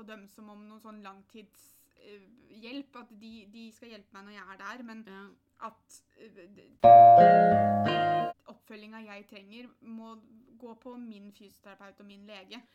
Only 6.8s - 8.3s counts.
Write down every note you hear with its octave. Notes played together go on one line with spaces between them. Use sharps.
A#2 D5 F5
F3 G#3 C5 D#5
G#2
D#3 A#3 F4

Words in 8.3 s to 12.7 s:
oppfølginga jeg trenger, må gå på min fysioterapeut og min lege.